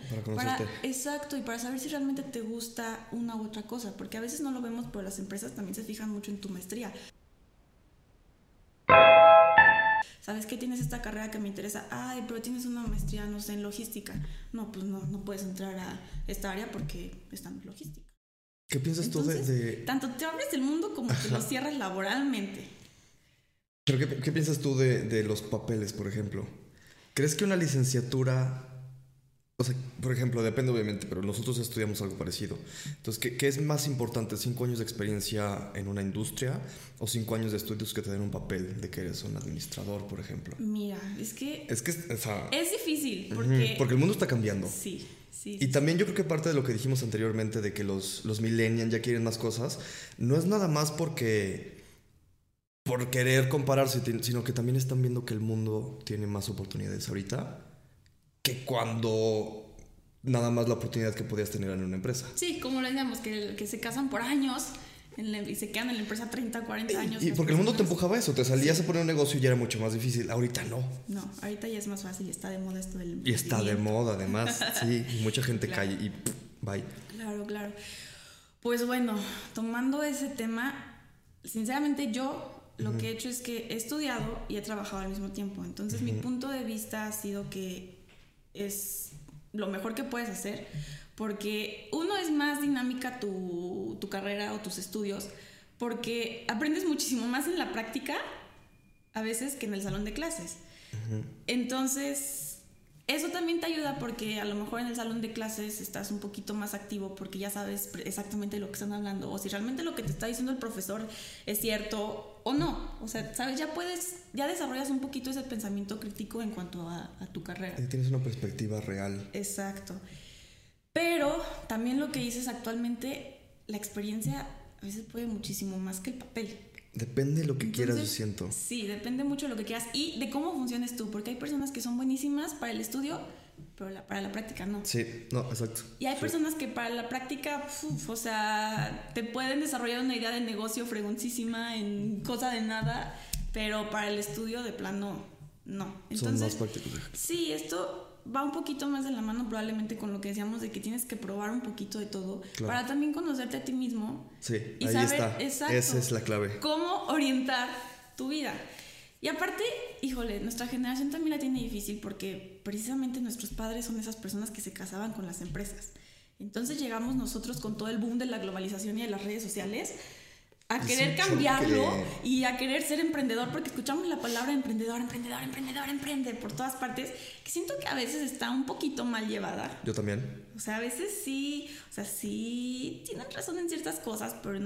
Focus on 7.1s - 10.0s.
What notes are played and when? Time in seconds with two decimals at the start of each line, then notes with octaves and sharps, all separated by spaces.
8.90 C5 E5 G#5
9.58 A5